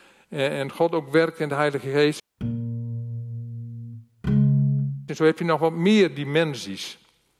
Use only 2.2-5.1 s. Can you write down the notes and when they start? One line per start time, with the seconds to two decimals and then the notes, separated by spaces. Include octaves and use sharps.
2.41 A#2
4.24 C#3 G#3